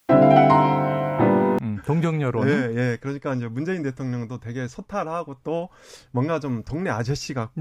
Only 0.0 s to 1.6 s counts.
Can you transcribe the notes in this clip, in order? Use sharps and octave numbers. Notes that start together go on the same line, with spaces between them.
D3 G3 C4 E4 E5
F5
G5
E5 F#5
A#5 C6
A#2 G3 B3 D4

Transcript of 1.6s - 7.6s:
음, 동정여론. 예, 예. 그러니까 이제 문재인 대통령도 되게 소탈하고 또 뭔가 좀 동네 아저씨 같고.